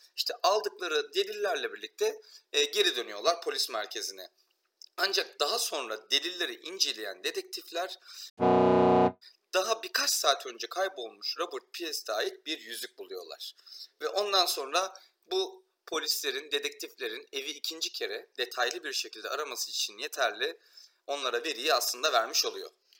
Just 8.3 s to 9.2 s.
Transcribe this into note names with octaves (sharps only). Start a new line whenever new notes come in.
F#2 B2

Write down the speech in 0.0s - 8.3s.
işte aldıkları delillerle birlikte e, geri dönüyorlar polis merkezine. Ancak daha sonra delilleri inceleyen dedektifler